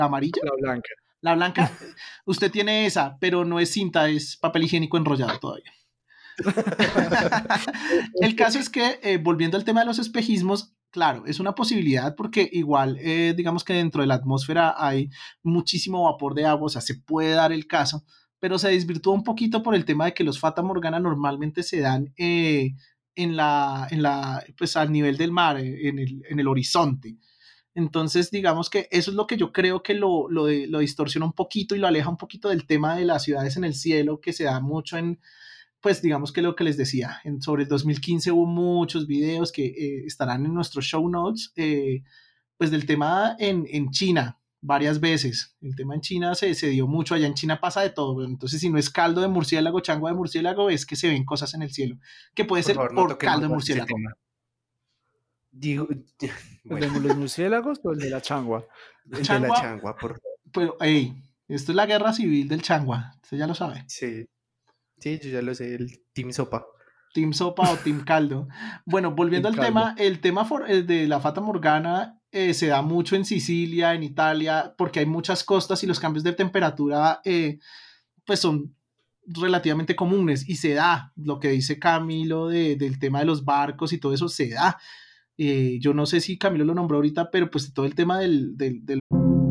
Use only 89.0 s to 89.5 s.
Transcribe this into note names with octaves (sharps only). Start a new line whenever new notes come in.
C#2 C#3 F3 C4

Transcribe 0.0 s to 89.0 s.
amarilla. La blanca. La blanca, usted tiene esa, pero no es cinta, es papel higiénico enrollado todavía. el caso es que, eh, volviendo al tema de los espejismos, claro, es una posibilidad porque igual, eh, digamos que dentro de la atmósfera hay muchísimo vapor de agua, o sea, se puede dar el caso, pero se desvirtúa un poquito por el tema de que los Fata Morgana normalmente se dan eh, en la, en la, pues al nivel del mar, en el, en el horizonte. Entonces, digamos que eso es lo que yo creo que lo, lo, lo, distorsiona un poquito y lo aleja un poquito del tema de las ciudades en el cielo, que se da mucho en, pues digamos que lo que les decía, en, sobre el 2015 hubo muchos videos que eh, estarán en nuestros show notes, eh, pues del tema en, en, China, varias veces. El tema en China se, se, dio mucho, allá en China pasa de todo, entonces si no es caldo de murciélago, chango de murciélago, es que se ven cosas en el cielo, que puede ser por, caldo de murciélago. Digo, ¿El de los murciélagos o el de la changua? El de la changua, por Pero, hey, esto es la guerra civil del changua, usted ya lo sabe. Sí, sí, yo ya lo sé, el Team Sopa. Team Sopa o Team Caldo. Bueno, volviendo al tema, el tema de la Fata Morgana eh, se da mucho en Sicilia, en Italia, porque hay muchas costas y los cambios de temperatura eh, pues son relativamente comunes y se da lo que dice Camilo del tema de los barcos y todo eso se da eh, yo no sé si Camilo lo nombró ahorita, pero pues todo el tema del, del,